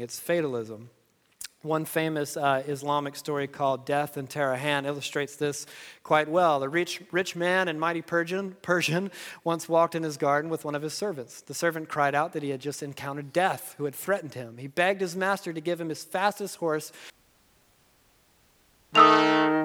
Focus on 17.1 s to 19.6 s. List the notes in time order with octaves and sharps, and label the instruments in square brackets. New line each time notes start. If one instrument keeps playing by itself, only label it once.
[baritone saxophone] D#3 [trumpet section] A3 [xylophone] D#6 E6 F7